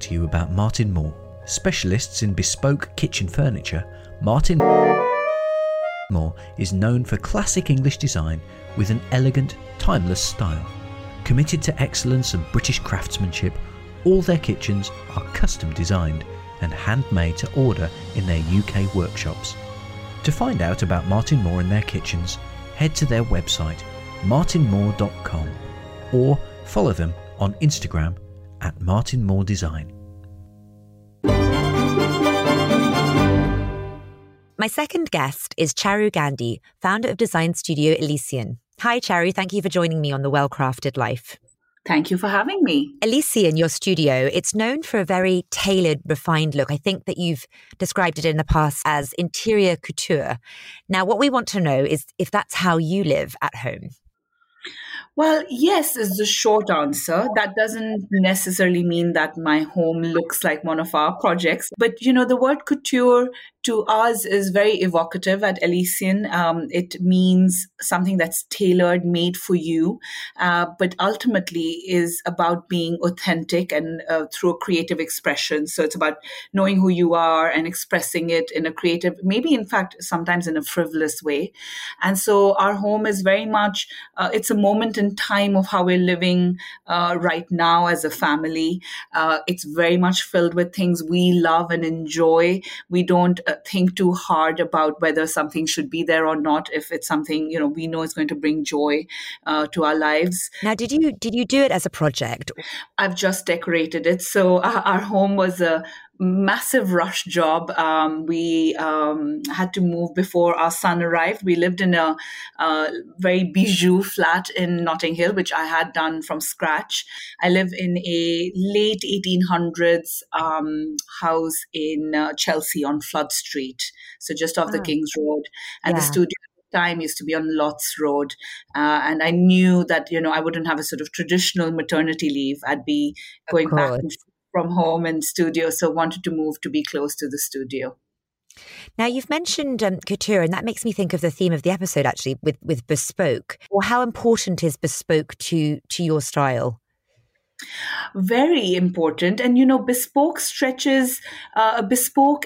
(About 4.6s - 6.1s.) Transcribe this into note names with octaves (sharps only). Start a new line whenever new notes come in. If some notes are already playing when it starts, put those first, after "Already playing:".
Already playing: D3 F#3 A#3
D#5
D5
B4
D5
D#5
F5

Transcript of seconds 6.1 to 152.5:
Moore is known for classic English design with an elegant, timeless style. Committed to excellence and British craftsmanship, all their kitchens are custom designed and handmade to order in their UK workshops. To find out about Martin Moore and their kitchens, head to their website, martinmoore.com, or follow them on Instagram at martinmooredesign. My second guest is Charu Gandhi, founder of design studio Elicyon. Hi, Charu. Thank you for joining me on The Well Crafted Life. Thank you for having me. Elicyon, your studio, it's known for a very tailored, refined look. I think that you've described it in the past as interior couture. Now, what we want to know is if that's how you live at home. Well, yes, is the short answer. That doesn't necessarily mean that my home looks like one of our projects. But, you know, the word couture to us is very evocative at Elicyon. Um, it means something that's tailored, made for you, uh, but ultimately is about being authentic and uh, through a creative expression. So it's about knowing who you are and expressing it in a creative, maybe in fact, sometimes in a frivolous way. And so our home is very much, uh, it's a moment in time of how we're living uh, right now as a family. Uh, it's very much filled with things we love and enjoy. We don't uh, think too hard about whether something should be there or not if it's something you know we know is going to bring joy uh, to our lives. Now did you did you do it as a project? I've just decorated it. So our, our home was a massive rush job. Um, we um, had to move before our son arrived. We lived in a, very bijou flat in Notting Hill, which I had done from scratch. I live in a late 1800s um, house in uh, Chelsea on Flood Street, so just off oh. the King's Road. And yeah. the studio time used to be on Lots Road. Uh, and I knew that, you know, I wouldn't have a sort of traditional maternity leave. I'd be going back from home and studio, so wanted to move to be close to the studio. Now you've mentioned um, couture, and that makes me think of the theme of the episode actually with with bespoke. Or how important is bespoke to to your style? Very important. And, you know, bespoke stretches, uh, bespoke